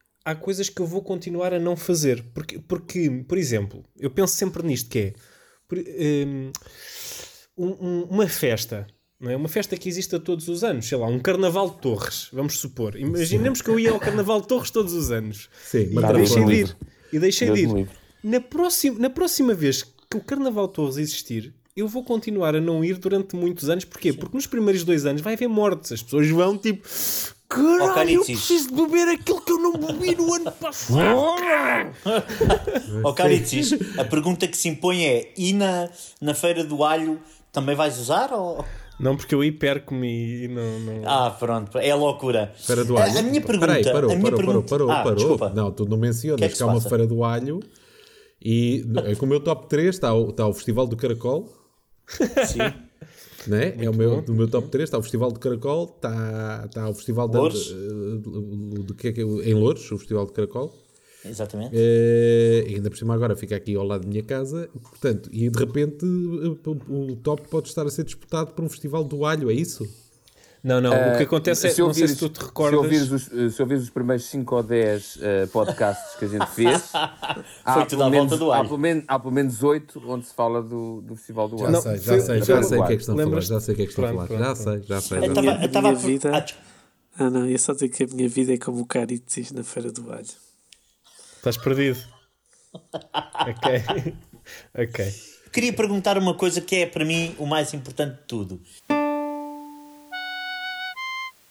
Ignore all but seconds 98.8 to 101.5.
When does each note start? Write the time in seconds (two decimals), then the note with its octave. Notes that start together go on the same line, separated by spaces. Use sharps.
98.90 D4
100.11 F#5
100.96 C6